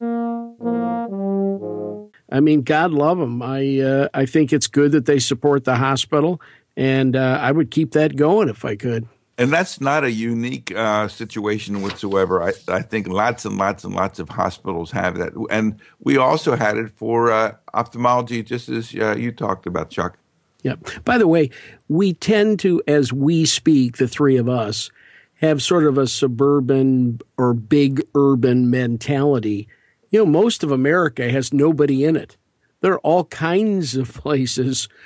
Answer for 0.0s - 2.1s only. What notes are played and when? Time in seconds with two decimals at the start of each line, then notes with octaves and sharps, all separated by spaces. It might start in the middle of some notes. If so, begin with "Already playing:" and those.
Already playing: A#3
0.60 A2 F3 A#3
1.09 G3
1.58 G#2 F3 G#3